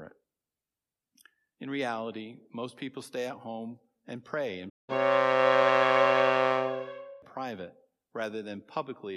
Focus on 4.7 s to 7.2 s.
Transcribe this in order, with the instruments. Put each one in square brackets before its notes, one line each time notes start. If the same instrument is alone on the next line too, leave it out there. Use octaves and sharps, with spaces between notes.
[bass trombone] C3 [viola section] C5 C#5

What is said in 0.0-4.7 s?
it. In reality, most people stay at home and pray in